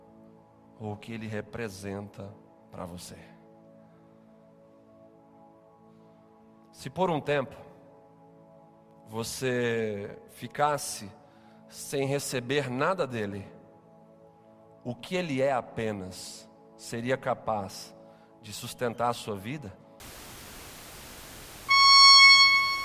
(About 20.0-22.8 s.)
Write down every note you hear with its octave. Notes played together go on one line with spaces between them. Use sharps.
C#6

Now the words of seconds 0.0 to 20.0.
ou o que ele representa para você? Se por um tempo você ficasse sem receber nada dele, o que ele é apenas seria capaz de sustentar a sua vida,